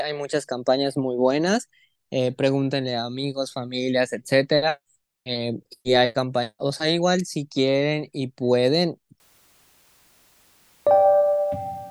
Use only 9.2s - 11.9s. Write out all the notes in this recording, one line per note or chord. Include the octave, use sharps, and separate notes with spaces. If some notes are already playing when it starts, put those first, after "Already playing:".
D5 G5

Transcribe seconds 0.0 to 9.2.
Hay muchas campañas muy buenas. eh, pregúntenle a amigos, familias, etcétera. eh, y hay campañas, o sea, igual si quieren y pueden,